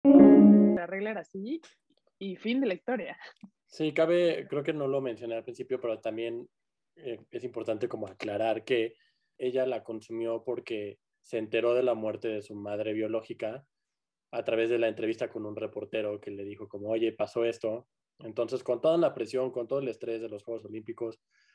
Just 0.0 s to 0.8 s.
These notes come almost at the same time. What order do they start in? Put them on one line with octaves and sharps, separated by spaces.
C#4 D4 F4 G#3 G#4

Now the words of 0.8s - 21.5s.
la regla era así y fin de la historia. sí, cabe, creo que no lo mencioné al principio, pero también eh, es importante como aclarar que ella la consumió porque se enteró de la muerte de su madre biológica a través de la entrevista con un reportero que le dijo como, oye, pasó esto. Entonces, con toda la presión, con todo el estrés de los Juegos Olímpicos,